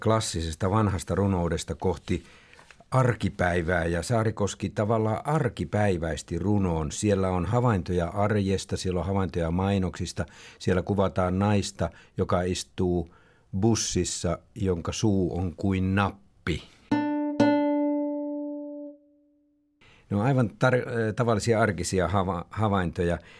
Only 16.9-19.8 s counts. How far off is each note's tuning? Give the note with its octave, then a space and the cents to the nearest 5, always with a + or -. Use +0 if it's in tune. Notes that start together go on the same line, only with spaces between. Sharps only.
D4 +10
D4 -10